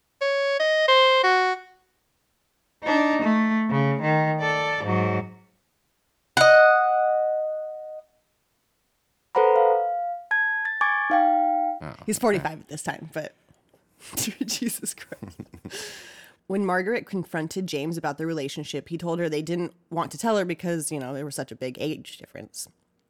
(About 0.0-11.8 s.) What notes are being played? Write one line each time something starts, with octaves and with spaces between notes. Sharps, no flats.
C#5
D#5
C5
F#4
D4 D#4
A3
C#3
D#3
A4 D5
G#2 F#3
D#5 F#5
A4 B4 C5 F#5 A#5 B5
F5
A5 G#6
A6
G#5 C#6 D6 G#6 A6
D#4 F5 G5